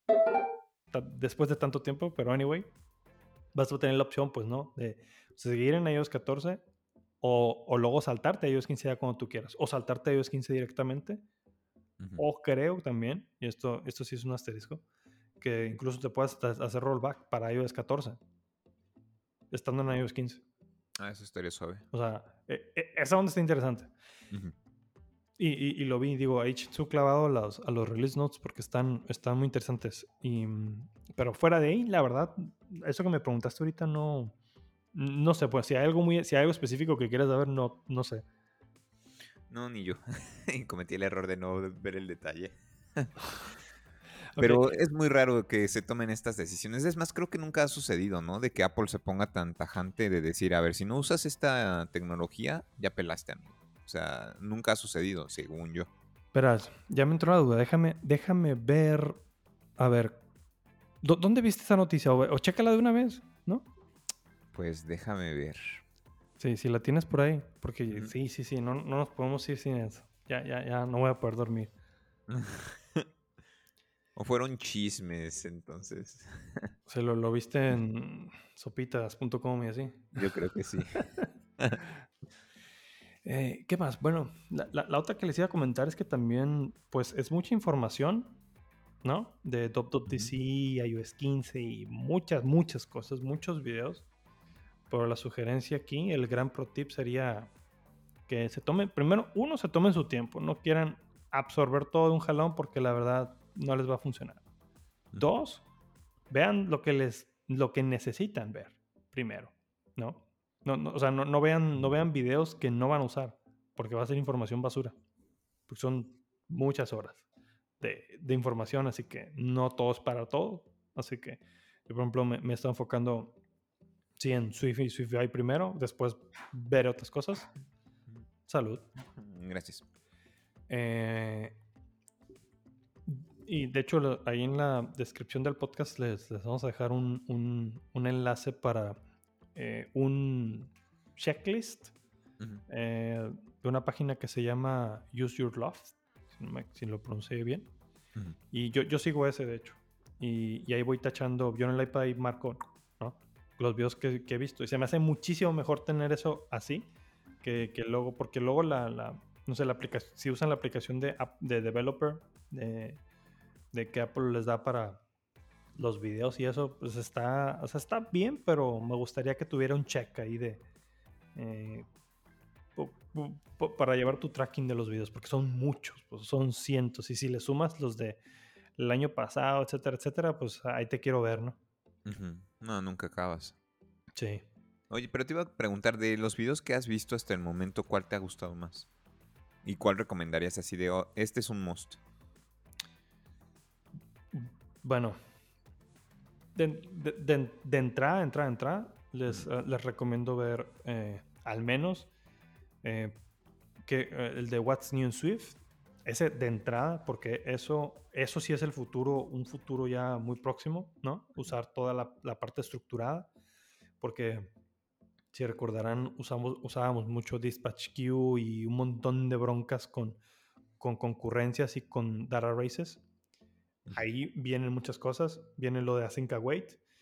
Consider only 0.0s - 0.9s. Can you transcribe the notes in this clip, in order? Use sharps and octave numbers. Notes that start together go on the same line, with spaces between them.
A4 E5
A#4 A5
G5